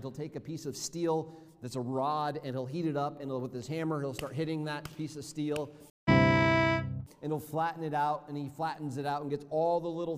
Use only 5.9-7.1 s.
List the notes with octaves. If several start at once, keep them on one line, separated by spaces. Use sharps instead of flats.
D2 G2 C3 E4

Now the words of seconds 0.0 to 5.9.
He'll take a piece of steel that's a rod and he'll heat it up and with his hammer he'll start hitting that piece of steel